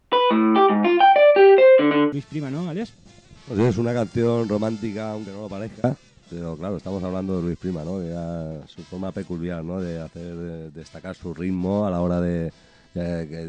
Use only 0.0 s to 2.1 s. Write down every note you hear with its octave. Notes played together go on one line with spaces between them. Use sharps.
B4
A2
G4
G#2
F4
G5
D5
G4
C5
D3
D3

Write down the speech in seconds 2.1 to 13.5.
Luis Prima, ¿no, Alex? Pues es una canción romántica, aunque no lo parezca, pero claro, estamos hablando de Luis Prima, ¿no? Que su forma peculiar, ¿no? De hacer de- destacar su ritmo a la hora de, de,